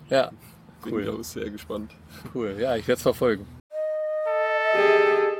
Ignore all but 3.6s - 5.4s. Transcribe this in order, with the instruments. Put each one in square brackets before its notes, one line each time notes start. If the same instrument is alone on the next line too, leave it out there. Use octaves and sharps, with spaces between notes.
[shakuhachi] D#5
[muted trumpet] A4
[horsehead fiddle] G4 G#4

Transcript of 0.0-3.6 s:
Ja, Bin Cool. ich auch sehr gespannt. cool. Ja, ich werde es verfolgen.